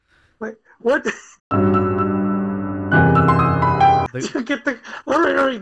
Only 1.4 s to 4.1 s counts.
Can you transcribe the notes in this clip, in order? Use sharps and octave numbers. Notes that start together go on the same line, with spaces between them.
A1 G2 F#3 E6
E6
E6
F#1 E2 C3 E3 F#6
E6
C6
D#6
B5
G5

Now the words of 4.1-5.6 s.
you get the all right, all right.